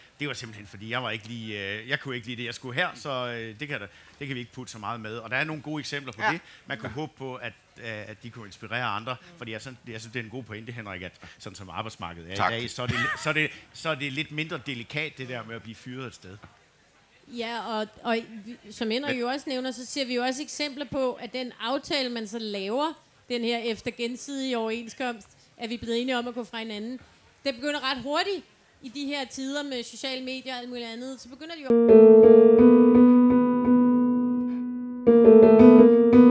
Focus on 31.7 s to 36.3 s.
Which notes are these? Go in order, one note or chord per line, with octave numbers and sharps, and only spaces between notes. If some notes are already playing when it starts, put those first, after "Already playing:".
Already playing: A#3
A3
A#3
B3
B3
B3
B3
A#3
A3
A3
B3
A#3
B3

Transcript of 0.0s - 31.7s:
det var simpelthen fordi, jeg var ikke lige, øh, jeg kunne ikke lide det, jeg skulle her, så øh, det, kan der, det kan vi ikke putte så meget med. Og der er nogle gode eksempler på ja. det. Man kunne håbe på, at at de kunne inspirere andre. Mm. Fordi jeg, synes, jeg synes, det er en god pointe, Henrik, at sådan som arbejdsmarkedet er tak. i dag, så er, det, så, er det, så er det lidt mindre delikat, det der med at blive fyret et sted. Ja, og, og som Henrik jo også nævner, så ser vi jo også eksempler på, at den aftale, man så laver, den her efter gensidige overenskomst, at vi er blevet enige om at gå fra hinanden, det begynder ret hurtigt i de her tider med sociale medier og alt muligt andet, så begynder de jo